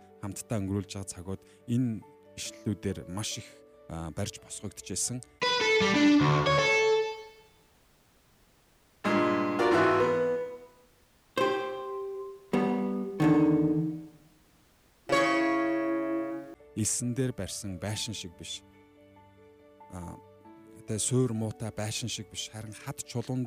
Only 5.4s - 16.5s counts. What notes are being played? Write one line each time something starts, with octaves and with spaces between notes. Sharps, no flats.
B4
A4
G3
D4
D2
C#5
A4
G2 A#2 G#3
F4 F#4 A#4 D5
G#1 E3 F#4 E5
B3
G4 C5
G3 B3
E2 D3 D#3
C#3 E4 C#5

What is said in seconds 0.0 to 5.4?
хамтдаа өнгөрүүлж байгаа цагууд энэ ишлэлүүдээр маш их барьж босгогдчихсэн.